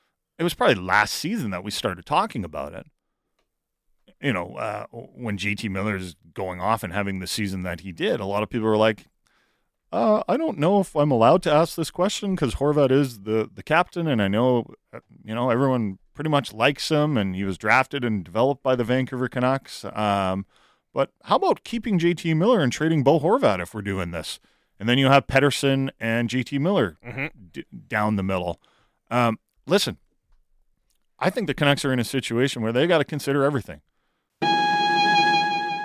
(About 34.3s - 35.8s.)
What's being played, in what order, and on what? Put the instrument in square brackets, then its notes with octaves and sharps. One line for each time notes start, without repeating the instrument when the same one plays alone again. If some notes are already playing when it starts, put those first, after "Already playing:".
[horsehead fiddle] G#5